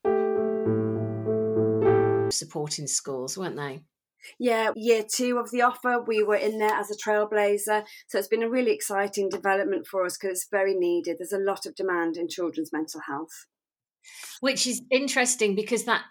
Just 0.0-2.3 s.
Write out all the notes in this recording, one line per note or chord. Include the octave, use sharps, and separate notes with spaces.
A3 G4
A3
A2
A2
A3
A2
A4
A2 G4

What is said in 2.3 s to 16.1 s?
supporting schools, weren't they? Yeah, year two of the offer, we were in there as a trailblazer. So it's been a really exciting development for us because it's very needed. There's a lot of demand in children's mental health which is interesting because that